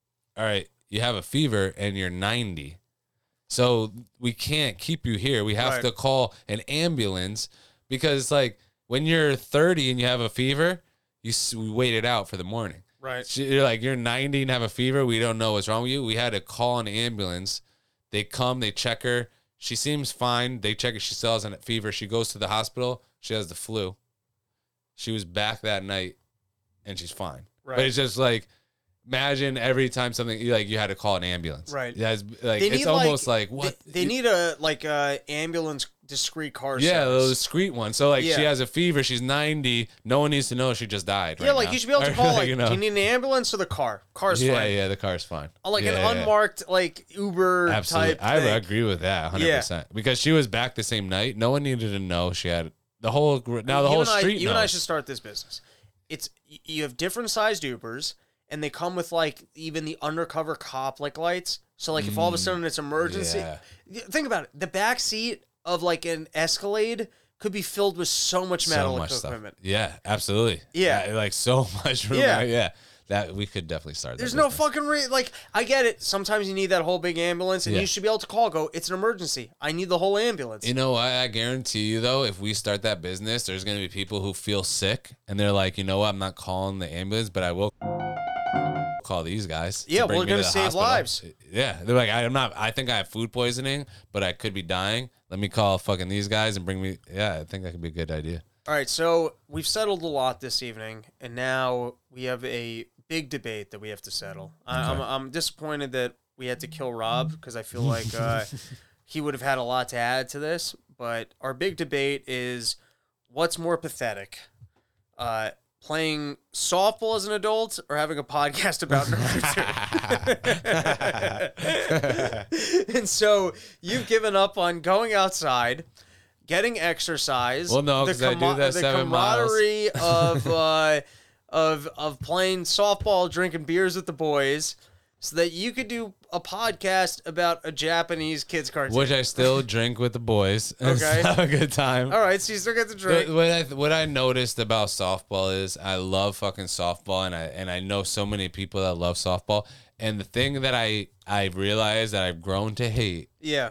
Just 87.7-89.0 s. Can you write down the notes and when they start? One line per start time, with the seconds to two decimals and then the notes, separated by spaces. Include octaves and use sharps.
87.81 G#1 G#2 F3 F5
88.00 F#5
88.16 F5
88.27 F#5
88.36 F5
88.46 F#5
88.53 G#1 F#2 D3 F#3 F5
88.66 F#5
88.75 F5